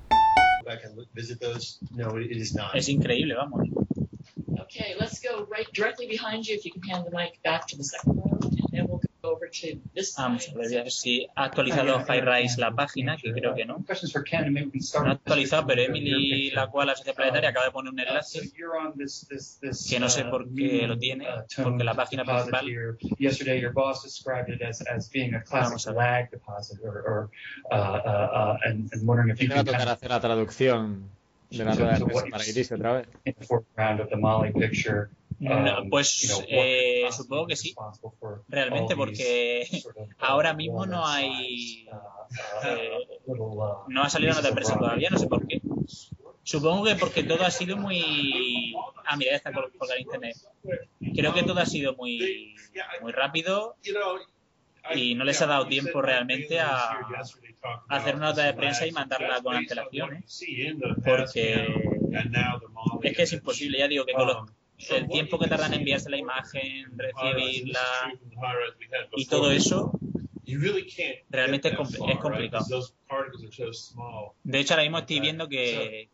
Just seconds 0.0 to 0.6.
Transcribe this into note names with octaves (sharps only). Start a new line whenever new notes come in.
A5
F#5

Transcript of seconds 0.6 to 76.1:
back and look, visit those? No, it is not. Es increíble, vamos. Okay, let's go right directly behind you if you can hand the mic back to the second row, and then we'll go Vamos a ver si ha actualizado Highrise la página, que creo que no. No ha actualizado, pero Emily, la cual es planetaria, acaba de poner un enlace que no sé por qué lo tiene, porque la página principal. Vamos a ver. Y va a tocar hacer la traducción de la rueda de prensa para Iris otra vez. No, um, pues eh, supongo que sí, realmente, porque ahora mismo no hay. Uh, eh, uh, no ha salido nota de prensa todavía, no sé por qué. Supongo que porque todo ha sido muy. Ah, mira, está por, por internet. Creo que todo ha sido muy, muy rápido y no les ha dado tiempo realmente a, hacer una nota de prensa y mandarla con antelación, ¿eh? porque es que es imposible, ya digo que con los el tiempo que tardan en enviarse la imagen, recibirla y todo eso, realmente es, complicado. De hecho, ahora mismo estoy viendo que,